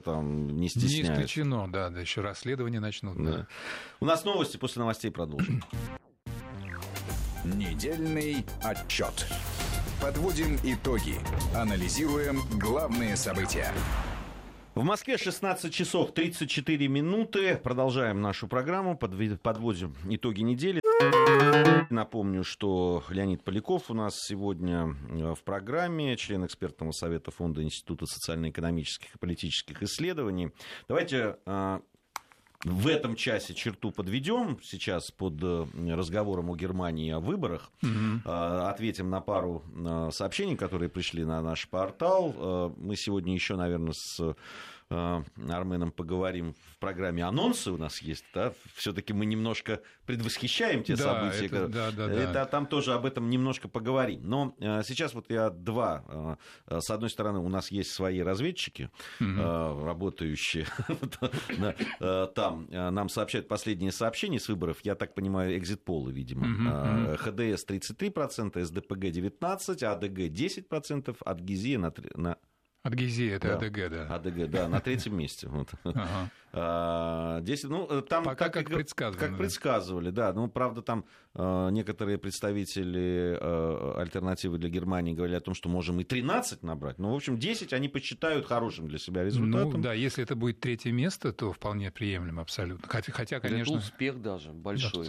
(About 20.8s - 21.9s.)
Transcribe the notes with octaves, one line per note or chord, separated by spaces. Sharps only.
A4
A#4
C#3 B4
C3 B4
A#4
C#3
G#4
D3
A4
D3 A#4
D3 E3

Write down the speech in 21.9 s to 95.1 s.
Напомню, что Леонид Поляков у нас сегодня э, в программе, член экспертного совета Фонда Института социально-экономических и политических исследований. Давайте э, в этом часе черту подведем сейчас под э, разговором о Германии о выборах. Угу. Ответим на пару э, сообщений, которые пришли на наш портал. Мы сегодня еще, наверное, с Э, Арменом поговорим в программе анонсы у нас есть, да, все-таки мы немножко предвосхищаем те да, события. Это, да, да, это да. там тоже об этом немножко поговорим. Но э, сейчас вот я два. Э, с одной стороны, у нас есть свои разведчики, угу. работающие там. Нам сообщают последние сообщения с выборов, я так понимаю, экзит-полы, видимо. Угу, ХДС 33%, СДПГ 19%, АДГ 10%, Адгизия на 3%. Адгезия, это да. АДГ, да. АДГ, да, на третьем месте. Вот. Ага. А, ну, э, там Пока как, как предсказывали. Как предсказывали, да. Ну, правда, там э, некоторые представители э, альтернативы для Германии говорили о том, что можем и 13 набрать. но в общем, 10 они посчитают хорошим для себя ну результатом. Ну, да, если это будет третье место, то вполне приемлемо абсолютно. Хотя, конечно... Это успех даже большой.